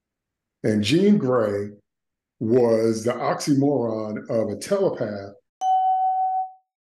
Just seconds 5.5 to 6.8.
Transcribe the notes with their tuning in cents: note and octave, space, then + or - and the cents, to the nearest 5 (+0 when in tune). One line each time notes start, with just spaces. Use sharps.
F#5 +30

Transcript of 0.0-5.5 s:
and Jean Grey was the oxymoron of a telepath